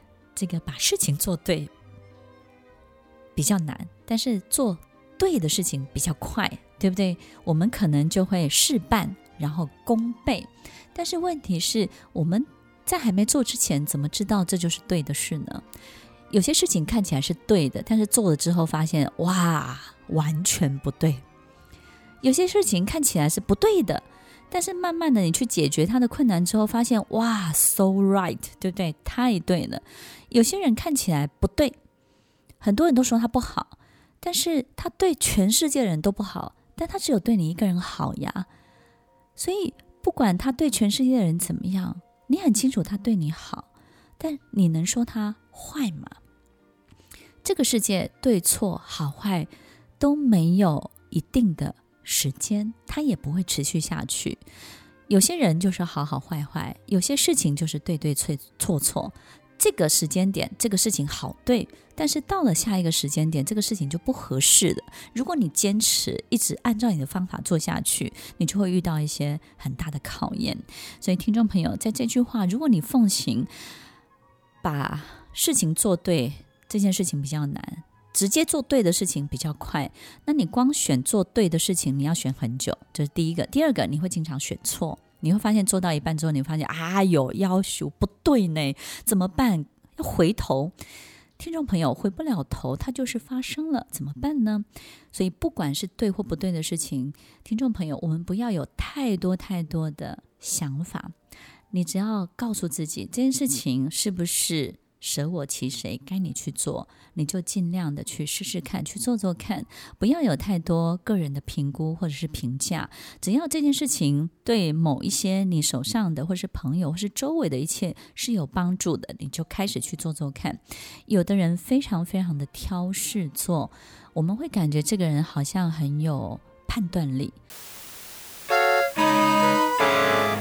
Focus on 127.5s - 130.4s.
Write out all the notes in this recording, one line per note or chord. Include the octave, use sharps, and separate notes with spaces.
F#4 A4 C#5 F5
G#3 D#4 C#5 D#5 B5 D#6
B4
G#2 D3 C#4 G#4 A4 E5 F5 D6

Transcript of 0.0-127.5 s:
这个把事情做对比较难，但是做对的事情比较快，对不对？我们可能就会事半，然后功倍。但是问题是，我们在还没做之前，怎么知道这就是对的事呢？有些事情看起来是对的，但是做了之后发现，哇，完全不对。有些事情看起来是不对的，但是慢慢的你去解决它的困难之后，发现，哇，so right，对不对？太对了。有些人看起来不对，很多人都说他不好，但是他对全世界的人都不好，但他只有对你一个人好呀。所以不管他对全世界的人怎么样，你很清楚他对你好，但你能说他坏吗？这个世界对错好坏都没有一定的时间，它也不会持续下去。有些人就是好好坏坏，有些事情就是对对错错错。这个时间点，这个事情好对，但是到了下一个时间点，这个事情就不合适了。如果你坚持一直按照你的方法做下去，你就会遇到一些很大的考验。所以，听众朋友，在这句话，如果你奉行把事情做对，这件事情比较难；直接做对的事情比较快。那你光选做对的事情，你要选很久，这是第一个。第二个，你会经常选错。你会发现做到一半之后，你发现啊，有要求不对呢，怎么办？要回头，听众朋友回不了头，它就是发生了，怎么办呢？所以不管是对或不对的事情，听众朋友，我们不要有太多太多的想法，你只要告诉自己这件事情是不是。舍我其谁，该你去做，你就尽量的去试试看，去做做看，不要有太多个人的评估或者是评价。只要这件事情对某一些你手上的，或是朋友，或是周围的一切是有帮助的，你就开始去做做看。有的人非常非常的挑事做，我们会感觉这个人好像很有判断力，